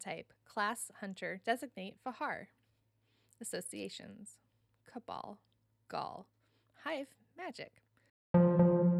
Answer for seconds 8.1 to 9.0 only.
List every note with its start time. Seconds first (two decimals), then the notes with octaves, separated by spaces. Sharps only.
8.34 F3
8.59 F3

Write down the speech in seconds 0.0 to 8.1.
type. Class Hunter. Designate Fahar. Associations. Cabal. Ghaul. Hive. Magic.